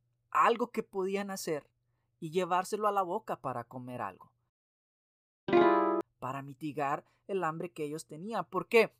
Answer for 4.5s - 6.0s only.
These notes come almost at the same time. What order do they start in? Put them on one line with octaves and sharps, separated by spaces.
G3 F4 G#4 E4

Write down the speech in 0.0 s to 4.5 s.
algo que podían hacer y llevárselo a la boca para comer algo,